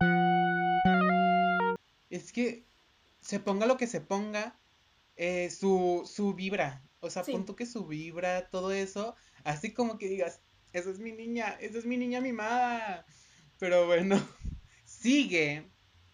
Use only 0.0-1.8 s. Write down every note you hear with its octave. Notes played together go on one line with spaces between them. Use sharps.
F3 F#5
F#3 F#5
F5
D#5
F5
A#4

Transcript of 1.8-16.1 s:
es que se ponga lo que se ponga, eh, su, su vibra. O sea, Sí. pon tú que su vibra, todo eso, así como que digas, esa es mi niña, esa es mi niña mimada. Pero bueno, sigue,